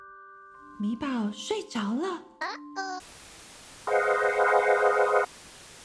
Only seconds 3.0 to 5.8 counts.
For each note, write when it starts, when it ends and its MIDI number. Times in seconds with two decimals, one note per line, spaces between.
3.87 5.24 68
3.87 5.24 71
3.87 5.24 72
3.87 5.24 75
3.87 5.24 77
3.87 5.24 78